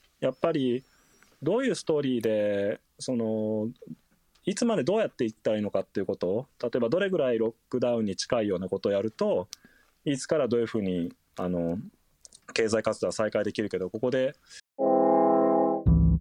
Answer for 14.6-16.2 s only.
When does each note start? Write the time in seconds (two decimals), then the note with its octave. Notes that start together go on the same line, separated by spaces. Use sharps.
14.81 E3 G#3 C4
15.86 G#1 C#2 E3